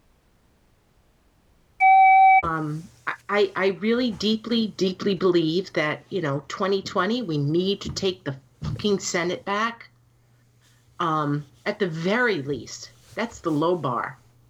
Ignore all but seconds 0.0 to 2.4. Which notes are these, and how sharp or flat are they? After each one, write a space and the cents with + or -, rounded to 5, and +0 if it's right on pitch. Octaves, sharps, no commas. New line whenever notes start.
G5 -40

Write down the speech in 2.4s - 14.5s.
Um, I, I really deeply, deeply believe that, you know, 2020, we need to take the fucking Senate back. Um, at the very least, that's the low bar.